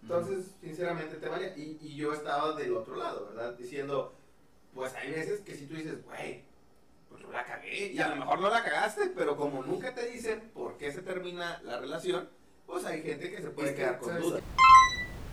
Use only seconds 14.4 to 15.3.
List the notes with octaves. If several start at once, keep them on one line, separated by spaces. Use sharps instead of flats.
C6
E6
C6
B6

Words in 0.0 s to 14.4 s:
Entonces, sinceramente te valía. Y, y yo estaba del otro lado, ¿verdad? Diciendo, pues hay veces que si tú dices, güey, pues yo la cagué. Y a lo mejor no la cagaste, pero como nunca te dicen por qué se termina la relación, pues hay gente que se puede Es que, quedar con ¿sabes dudas.